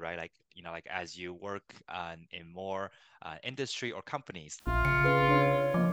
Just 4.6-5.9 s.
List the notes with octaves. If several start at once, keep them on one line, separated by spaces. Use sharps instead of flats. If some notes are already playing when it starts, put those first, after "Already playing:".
A#1 F4 E5
C#3 C#7
C#4 G#4 B4 C#7
D4 C#5
F3 A#3 D#5 D6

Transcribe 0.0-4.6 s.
right, like, you know, like as you work uh, in more uh, industry or companies,